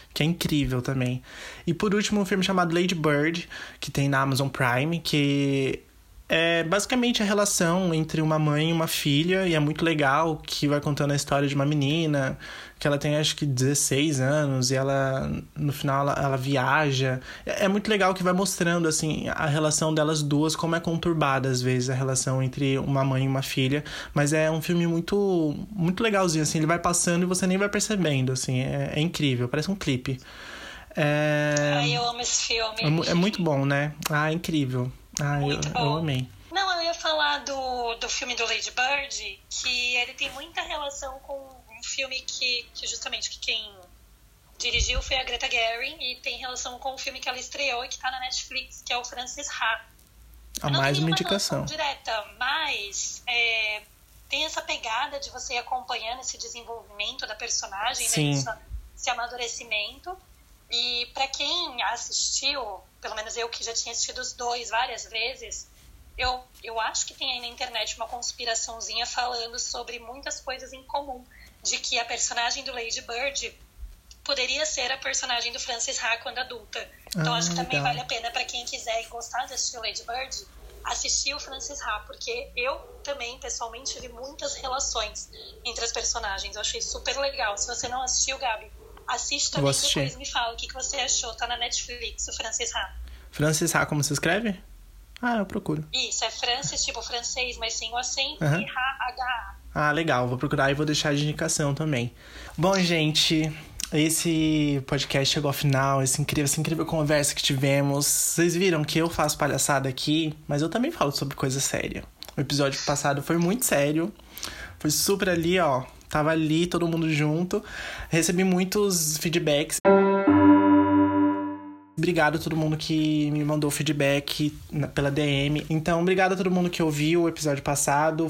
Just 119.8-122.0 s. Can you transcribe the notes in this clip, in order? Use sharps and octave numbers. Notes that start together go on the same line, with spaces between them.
G3
G2